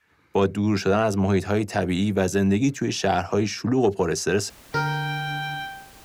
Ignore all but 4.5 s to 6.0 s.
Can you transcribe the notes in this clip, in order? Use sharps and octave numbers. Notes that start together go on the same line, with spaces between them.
D3 A#4 G5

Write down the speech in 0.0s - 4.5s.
با دور شدن از محیط های طبیعی و زندگی توی شهرهای شلوغ و پر استرس